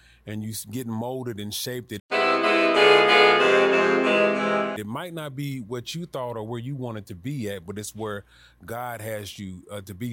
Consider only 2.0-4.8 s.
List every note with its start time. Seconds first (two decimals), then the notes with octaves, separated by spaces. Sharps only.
2.11 C3 G#3 B3 E4
2.43 C3 G#3 B3 E4
2.74 D3 G#3 B3 F4 G#4
3.07 D3 G#3 B3 F4 G#4
3.39 F2 C3 F3 G#3 C4
3.70 F2 C3 F3 G#3 C4
4.02 C3 E3 G#3
4.34 C3 E3 G#3